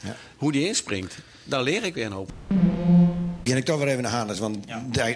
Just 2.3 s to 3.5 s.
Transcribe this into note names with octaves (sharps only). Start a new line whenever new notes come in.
G3
F3
E3
F3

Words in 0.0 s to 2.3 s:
Ja. Hoe die inspringt, daar leer ik weer een hoop.